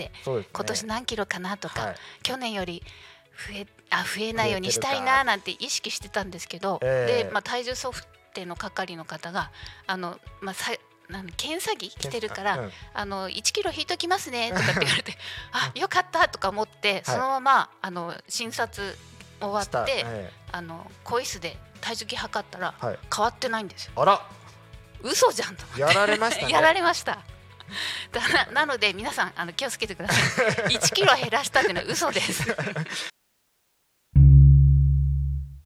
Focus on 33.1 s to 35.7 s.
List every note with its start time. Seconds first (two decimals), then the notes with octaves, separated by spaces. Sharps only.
34.16 C#2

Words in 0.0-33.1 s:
ね。今年何キロかなとか、はい。去年より増えあ増えないようにしたいななんて意識してたんですけど、ええ。で、まあ、体重測定の係の方があの、まあ、さ検査着着てるから、うん。あの1キロ引いときますねとかって 言われて あよかったとか思ってそのまま、あの診察終わって、えあの更衣室で体重計測ったらえはい。変わってないんですよ。あら。嘘じゃんとやられましたね。やられました。だななので皆さんあの気をつけてください。1キロ減らしたっていうのは嘘です。